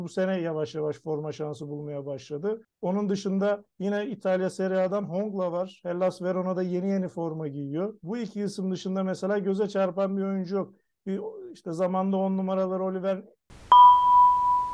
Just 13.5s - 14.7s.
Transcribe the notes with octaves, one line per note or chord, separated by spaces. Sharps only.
B5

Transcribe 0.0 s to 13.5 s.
Bu sene yavaş yavaş forma şansı bulmaya başladı. Onun dışında yine İtalya Serie A'dan Hongla var. Hellas Verona'da yeni yeni forma giyiyor. Bu iki isim dışında mesela göze çarpan bir oyuncu yok. Bir, işte zamanda on numaralar Oliver